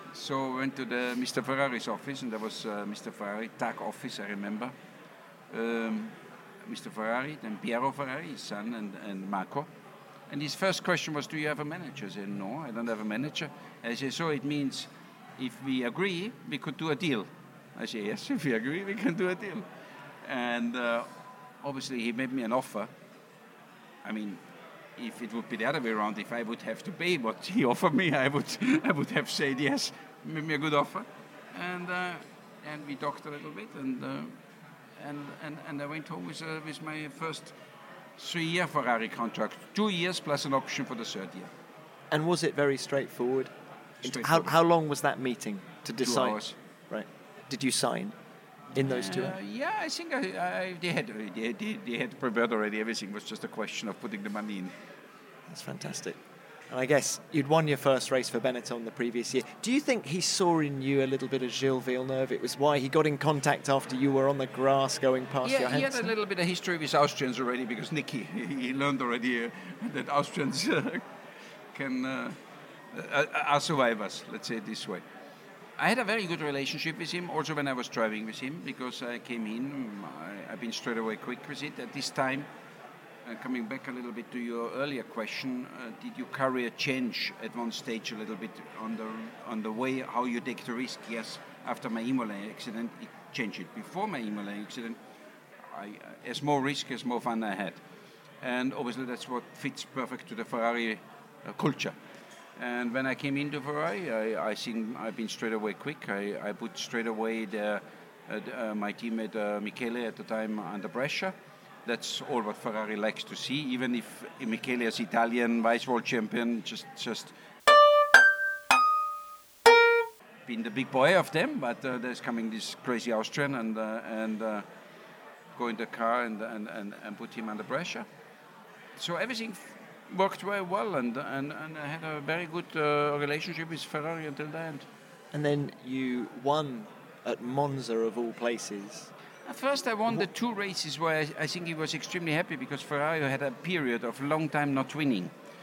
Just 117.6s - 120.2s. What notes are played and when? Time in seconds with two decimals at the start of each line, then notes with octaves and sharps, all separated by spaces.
117.67 D5
118.14 G6
118.71 D#6
119.66 A#4